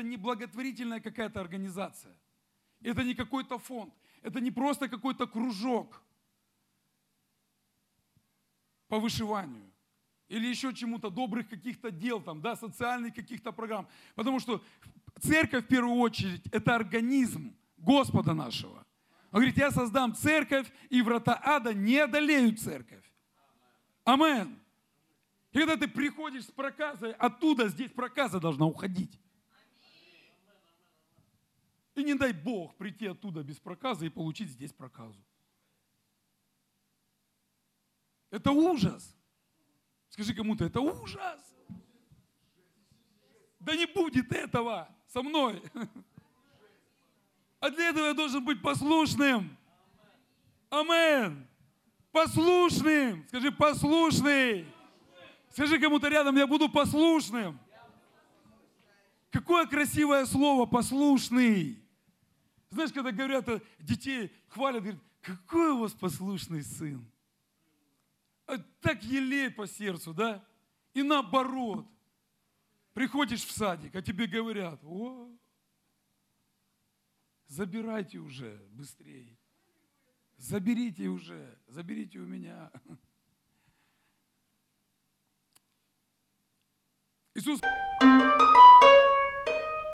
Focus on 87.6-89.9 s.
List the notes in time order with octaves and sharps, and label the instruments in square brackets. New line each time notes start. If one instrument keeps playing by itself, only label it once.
[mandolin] G5
C4
D5
D#6
B5
C#5
D#5